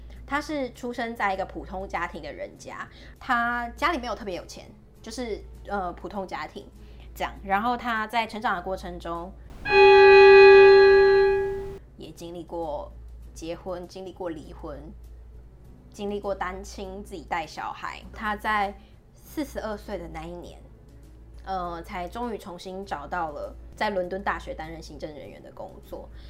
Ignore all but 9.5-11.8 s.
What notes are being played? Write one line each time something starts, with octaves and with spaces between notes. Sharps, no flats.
G4 G#5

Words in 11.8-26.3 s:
也经历过结婚，经历过离婚，经历过单亲，自己带小孩。他在四十二岁的那一年，呃，才终于重新找到了在伦敦大学担任行政人员的工作。